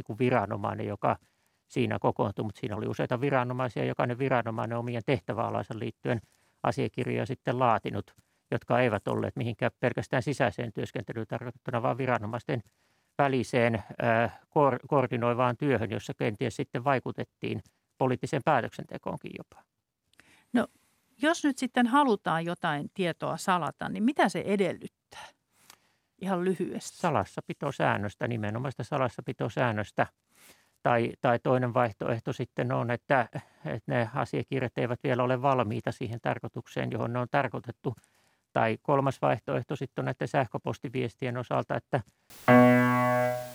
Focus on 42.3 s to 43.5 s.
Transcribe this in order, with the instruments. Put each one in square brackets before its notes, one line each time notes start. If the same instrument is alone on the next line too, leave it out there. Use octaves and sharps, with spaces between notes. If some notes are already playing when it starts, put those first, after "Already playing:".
[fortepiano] B2